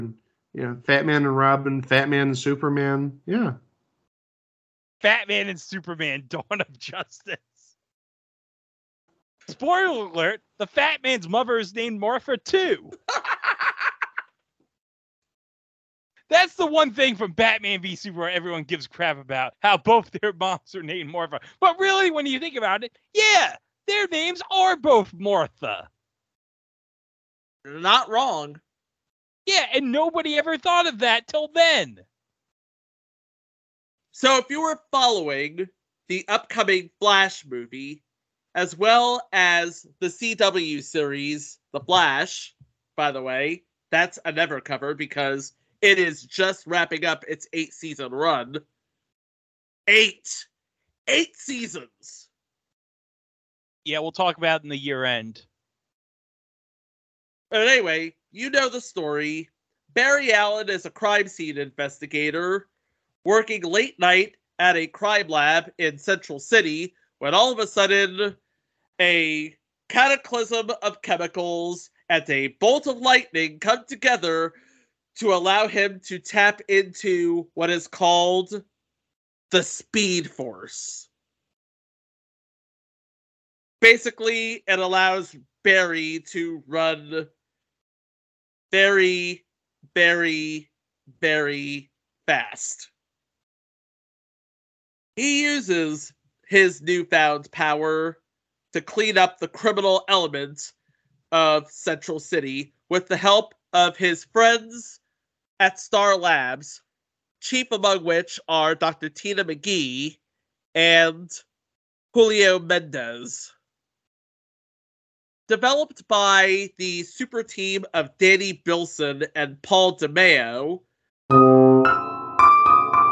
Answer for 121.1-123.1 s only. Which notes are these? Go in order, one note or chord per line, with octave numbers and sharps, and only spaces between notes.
C3 D#6
E6
D6
D#6
D6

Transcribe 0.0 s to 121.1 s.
and yeah, Fat Man and Robin, Fat Man and Superman. Yeah. Fat Man and Superman Dawn of Justice. Spoiler alert, the Fat Man's mother is named Martha too. That's the one thing from Batman v Superman everyone gives crap about, how both their moms are named Martha. But really, when you think about it, yeah, their names are both Martha. You're not wrong. Yeah, and nobody ever thought of that till then. So, if you were following the upcoming Flash movie, as well as the CW series, The Flash, by the way, that's a never cover because it is just wrapping up its eight season run. Eight! Eight seasons! Yeah, we'll talk about it in the year end. But anyway, you know the story. Barry Allen is a crime scene investigator working late night at a crime lab in Central City when all of a sudden a cataclysm of chemicals and a bolt of lightning come together to allow him to tap into what is called the Speed Force. Basically, it allows Barry to run very, very, very fast. He uses his newfound power to clean up the criminal elements of Central City with the help of his friends at Star Labs, chief among which are Dr. Tina McGee and Julio Mendez. Developed by the super team of Danny Bilson and Paul DeMeo,